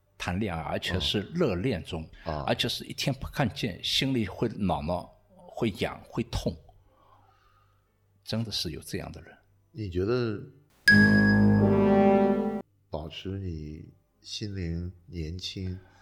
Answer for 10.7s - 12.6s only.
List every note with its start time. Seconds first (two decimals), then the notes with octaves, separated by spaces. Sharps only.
10.88 G#1 G#6
11.60 B2 G3 A3